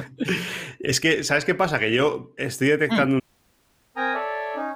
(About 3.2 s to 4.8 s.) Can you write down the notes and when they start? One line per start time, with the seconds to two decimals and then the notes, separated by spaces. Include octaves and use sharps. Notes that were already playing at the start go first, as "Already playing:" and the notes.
3.96 C4 A#4 G5 G#5 A#5 D#6
4.14 A4 C#5 D5 E5
4.56 C#4 D#4